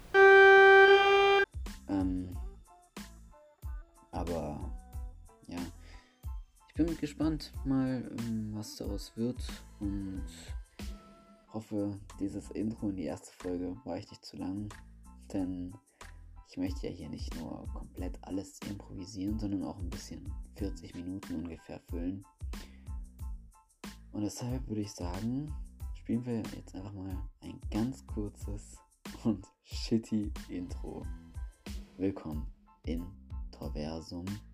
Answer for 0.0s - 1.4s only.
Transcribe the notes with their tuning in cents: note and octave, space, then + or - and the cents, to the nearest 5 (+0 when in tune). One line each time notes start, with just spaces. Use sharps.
G4 -10
G4 +20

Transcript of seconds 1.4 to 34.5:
Ähm, aber ja, ich bin gespannt mal, ähm, was daraus wird und hoffe, dieses Intro in die erste Folge war ich nicht zu lang, denn ich möchte ja hier nicht nur komplett alles improvisieren, sondern auch ein bisschen 40 Minuten ungefähr füllen. Und deshalb würde ich sagen, spielen wir jetzt einfach mal ein ganz kurzes und shitty Intro. Willkommen in Torversum